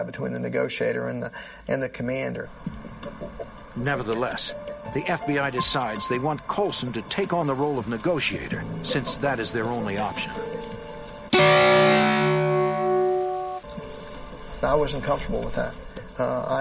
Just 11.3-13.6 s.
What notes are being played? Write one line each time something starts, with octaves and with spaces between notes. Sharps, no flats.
F#4 D5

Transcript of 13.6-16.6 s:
I wasn't comfortable with that. Uh,